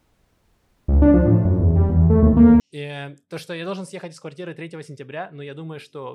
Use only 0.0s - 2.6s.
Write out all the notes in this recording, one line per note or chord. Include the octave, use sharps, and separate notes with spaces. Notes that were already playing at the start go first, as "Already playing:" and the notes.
C#2
D4
F3
A2
F#2
E2
G3
E2
A3
D#2
A#3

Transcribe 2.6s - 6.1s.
И, э, то, что я должен съехать из квартиры 3 сентября, но я думаю, что